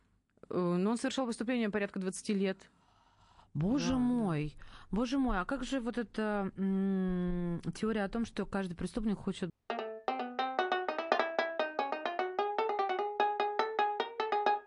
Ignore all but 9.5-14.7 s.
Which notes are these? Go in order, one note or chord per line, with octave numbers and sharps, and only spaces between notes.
A#3
A3
C4
B3
C4
F#4
F#4
D#4
E4
F4
E4
E4
D#4
C#4
D#4
F4
F#4
G#4
A4
G#4
G4
F#4
G#4
G#4
G#4
A4
G#4
A#4
A4
G#4
G#4